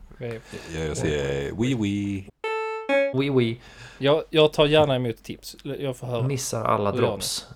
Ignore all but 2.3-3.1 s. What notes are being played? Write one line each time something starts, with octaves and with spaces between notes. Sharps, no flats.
A4
C#4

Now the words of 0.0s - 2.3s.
Vi- Jag säger wee wee.